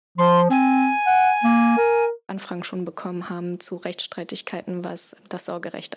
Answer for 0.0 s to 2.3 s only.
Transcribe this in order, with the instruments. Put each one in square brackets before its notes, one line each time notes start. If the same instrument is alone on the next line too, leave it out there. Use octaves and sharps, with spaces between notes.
[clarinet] F3 [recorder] C6
[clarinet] C4 [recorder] G#5
[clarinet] F#5
A#3
A#4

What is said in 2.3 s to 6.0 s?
Anfragen schon bekommen haben zu Rechtsstreitigkeiten, was das Sorgerecht